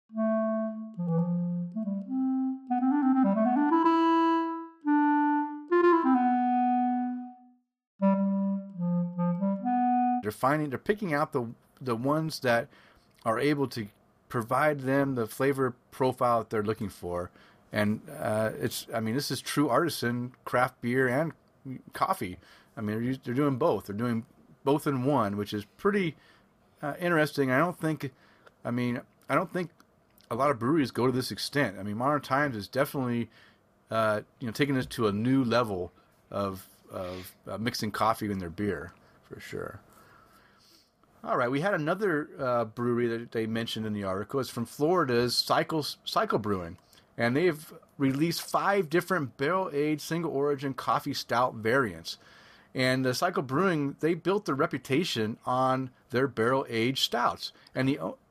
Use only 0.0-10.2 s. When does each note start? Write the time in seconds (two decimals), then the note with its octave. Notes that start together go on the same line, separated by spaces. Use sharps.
0.12 A3
0.98 F3
1.08 E3
1.18 F3
1.75 A3
1.85 G3
2.06 C4
2.70 B3
2.81 C4
2.91 D4
3.02 C4
3.14 C4
3.24 G3
3.35 A3
3.45 B3
3.56 D4
3.71 E4
3.85 E4
4.86 D4
5.72 F4
5.83 F4
5.93 E4
6.04 C4
6.15 B3
8.02 G3
8.16 G3
8.74 F3
9.16 F3
9.39 G3
9.60 B3